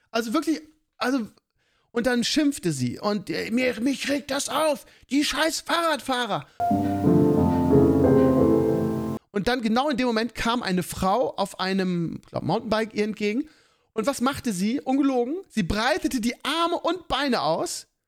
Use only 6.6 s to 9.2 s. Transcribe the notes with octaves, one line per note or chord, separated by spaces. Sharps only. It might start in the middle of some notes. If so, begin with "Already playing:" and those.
Already playing: F5
G2
D3 F3 A3
F2
C#3 E3 A3
C3 C5
E3 A3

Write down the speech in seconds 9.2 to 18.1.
Und dann genau in dem Moment kam eine Frau auf einem glaub, Mountainbike ihr entgegen. Und was machte sie? Ungelogen. Sie breitete die Arme und Beine aus.